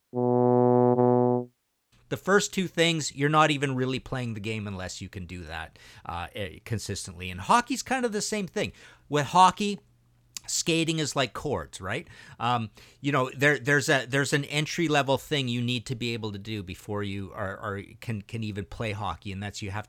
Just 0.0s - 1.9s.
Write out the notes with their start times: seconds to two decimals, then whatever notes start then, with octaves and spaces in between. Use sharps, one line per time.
0.15 B2
0.96 B2